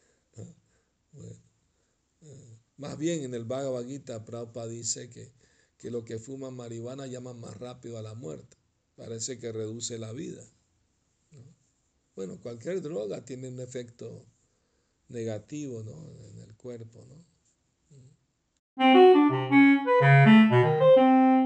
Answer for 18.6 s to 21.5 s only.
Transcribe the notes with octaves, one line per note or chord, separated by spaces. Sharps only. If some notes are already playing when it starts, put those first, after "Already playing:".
C4
F#4
D4
C3
C#4
B4
C#3
A3
B2
D#3
C5
C4